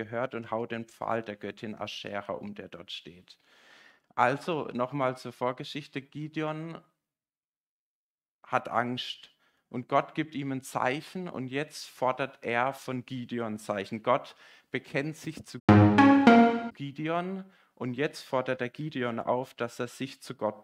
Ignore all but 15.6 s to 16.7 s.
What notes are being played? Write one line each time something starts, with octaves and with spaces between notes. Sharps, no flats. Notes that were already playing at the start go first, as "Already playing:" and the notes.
G#2
C#4
A#3